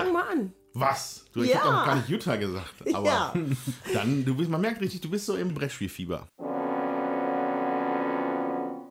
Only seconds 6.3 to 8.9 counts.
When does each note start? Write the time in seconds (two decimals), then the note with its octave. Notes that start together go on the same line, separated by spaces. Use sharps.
6.40 F2 D3 F3 F#3 B3 C#4